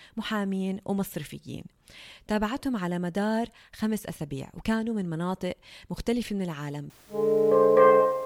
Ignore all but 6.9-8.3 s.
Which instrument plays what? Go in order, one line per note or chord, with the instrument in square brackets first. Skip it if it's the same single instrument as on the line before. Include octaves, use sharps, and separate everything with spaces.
[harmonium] D3 G#3
[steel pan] C5
C5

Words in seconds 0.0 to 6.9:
محامين ومصرفيين. تابعتهم على مدار خمس أسابيع وكانوا من مناطق مختلفة من العالم